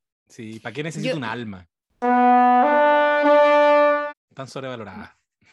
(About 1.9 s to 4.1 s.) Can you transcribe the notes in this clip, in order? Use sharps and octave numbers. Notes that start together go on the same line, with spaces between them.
B3
D4
D4